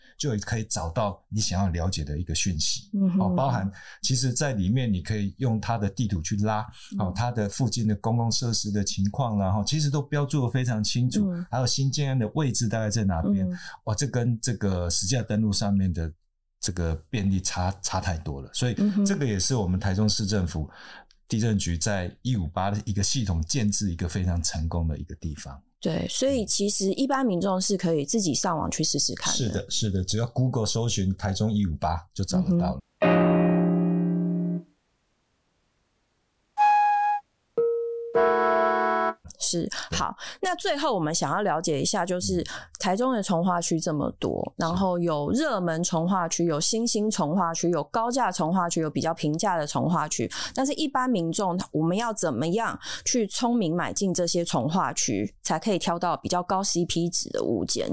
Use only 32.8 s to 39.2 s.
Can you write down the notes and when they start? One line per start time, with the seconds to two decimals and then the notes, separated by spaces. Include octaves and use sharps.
33.02 F3 D4 E4 G4 C#5 D#5
36.58 G#5
37.58 A#4
38.15 A3 E4 F#4 A#4